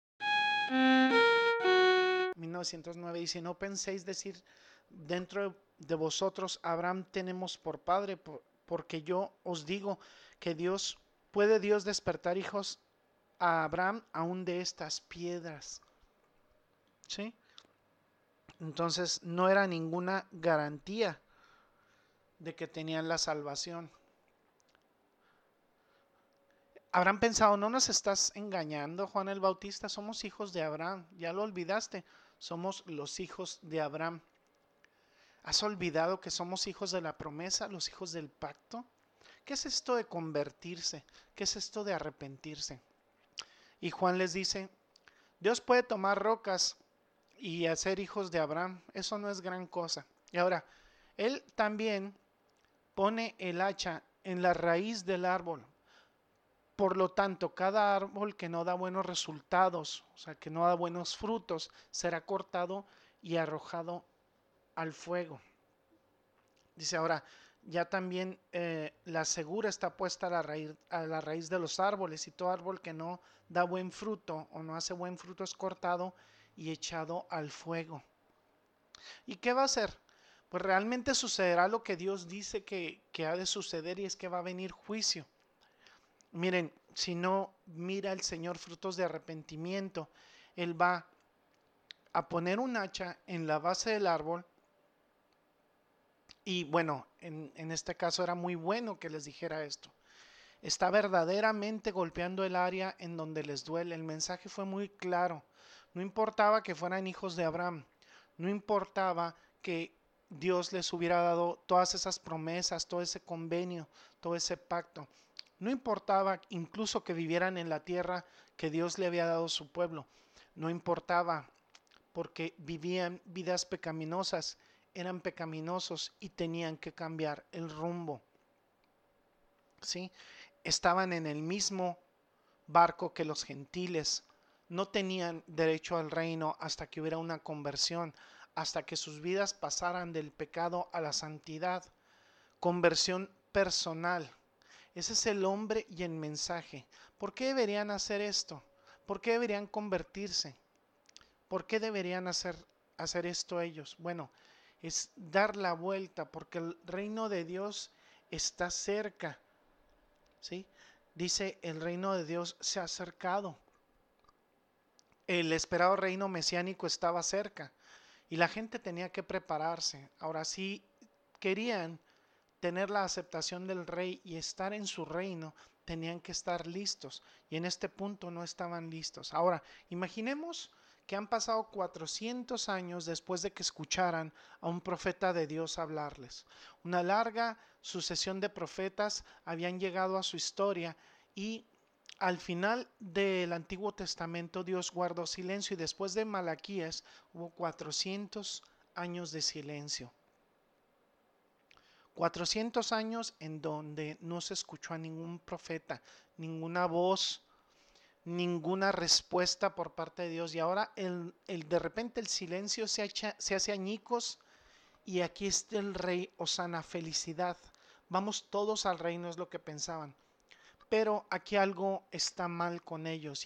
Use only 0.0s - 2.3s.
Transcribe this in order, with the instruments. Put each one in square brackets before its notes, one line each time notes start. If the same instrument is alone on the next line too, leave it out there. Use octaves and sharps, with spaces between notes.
[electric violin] G#5
C4
A#4
F#4